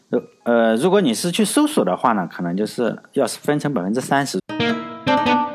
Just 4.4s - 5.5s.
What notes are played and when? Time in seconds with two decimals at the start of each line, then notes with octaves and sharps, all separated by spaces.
4.49 D#4
4.60 A#3
4.69 E4
5.07 C4 D4
5.17 D#4
5.26 B3 D4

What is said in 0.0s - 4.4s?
呃，如果你是去搜索的话呢，可能就是要是分成百分之三十。